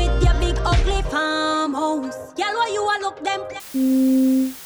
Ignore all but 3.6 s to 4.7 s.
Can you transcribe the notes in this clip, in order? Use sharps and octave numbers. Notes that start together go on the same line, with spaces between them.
C4